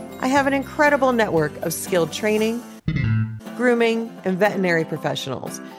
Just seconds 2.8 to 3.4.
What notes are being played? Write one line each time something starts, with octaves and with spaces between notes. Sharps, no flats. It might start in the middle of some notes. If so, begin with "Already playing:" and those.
D#3
C3
A2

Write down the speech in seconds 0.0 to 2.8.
I have an incredible network of skilled training,